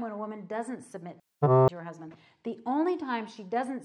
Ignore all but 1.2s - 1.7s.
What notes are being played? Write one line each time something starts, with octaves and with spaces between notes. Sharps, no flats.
D3
C3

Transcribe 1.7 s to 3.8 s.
to her husband? The only time she doesn't